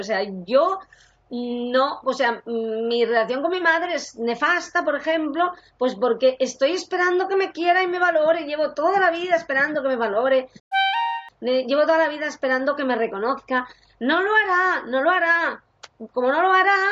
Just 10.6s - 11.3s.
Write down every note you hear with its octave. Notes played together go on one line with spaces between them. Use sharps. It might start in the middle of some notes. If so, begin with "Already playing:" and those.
G5
A#5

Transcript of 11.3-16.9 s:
llevo toda la vida esperando que me reconozca. No lo hará, no lo hará. Como no lo hará,